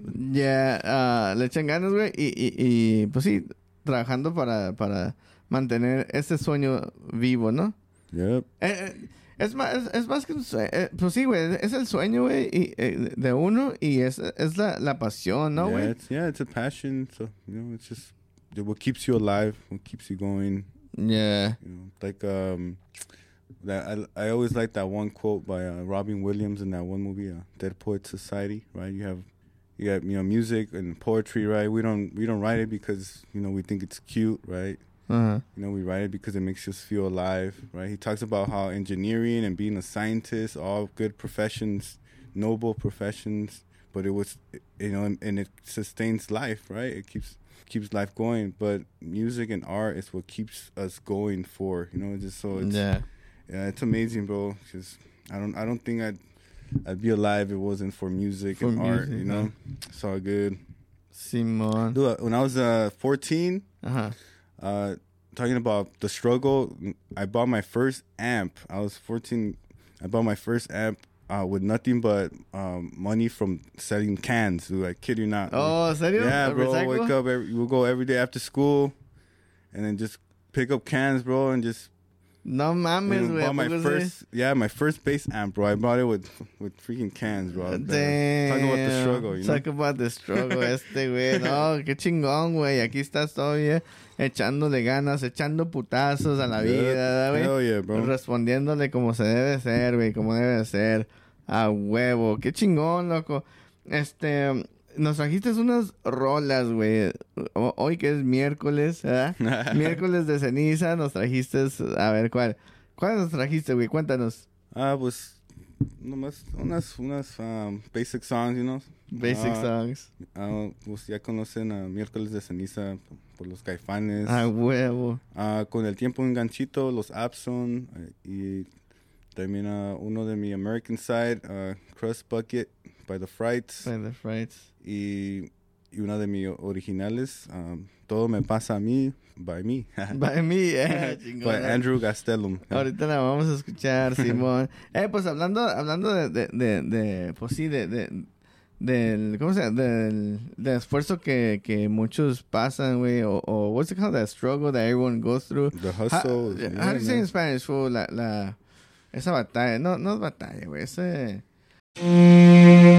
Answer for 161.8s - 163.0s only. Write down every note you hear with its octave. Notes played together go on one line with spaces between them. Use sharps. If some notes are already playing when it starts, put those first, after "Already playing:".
F3